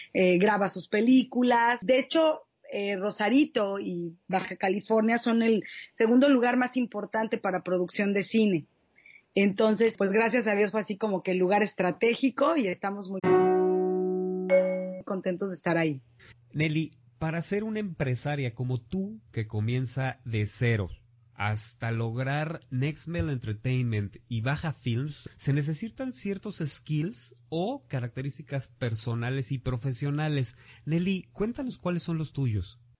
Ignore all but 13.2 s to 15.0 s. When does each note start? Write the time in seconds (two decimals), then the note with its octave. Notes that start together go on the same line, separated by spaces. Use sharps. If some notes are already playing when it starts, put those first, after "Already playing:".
13.24 F#3 D#4 F#4
14.50 C#5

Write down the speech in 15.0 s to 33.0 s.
contentos de estar ahí. Nelly, para ser una empresaria como tú, que comienza de cero, hasta lograr Nextmail Entertainment y Baja Films, se necesitan ciertos skills o características personales y profesionales. Nelly, cuéntanos cuáles son los tuyos.